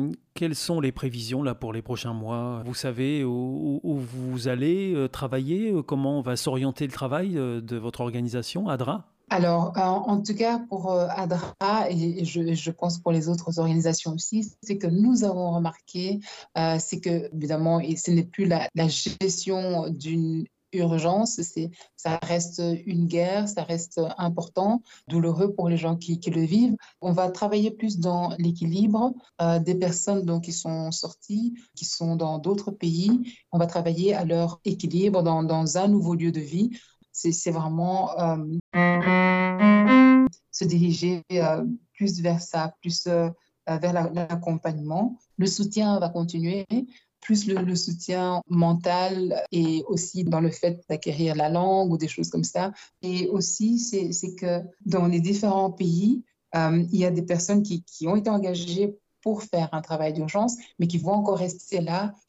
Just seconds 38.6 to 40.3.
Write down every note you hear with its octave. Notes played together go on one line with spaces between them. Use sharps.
F3
F#3
G#3
C4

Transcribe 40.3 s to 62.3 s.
se diriger euh, plus vers ça, plus euh, vers l'accompagnement. Le soutien va continuer, plus le, soutien mental et aussi dans le fait d'acquérir la langue ou des choses comme ça. Et aussi, c'est que dans les différents pays, il y a des personnes qui, ont été engagées pour faire un travail d'urgence, mais qui vont encore rester là